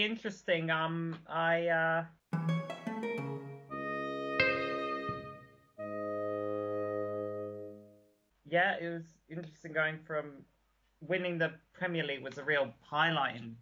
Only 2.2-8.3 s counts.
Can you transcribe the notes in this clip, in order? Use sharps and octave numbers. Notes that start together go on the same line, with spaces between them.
E3
C#5
E5
A3
A#4
C#3
C#2 D#5
C5
G#2 D#5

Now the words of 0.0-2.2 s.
interesting. Um, I uh,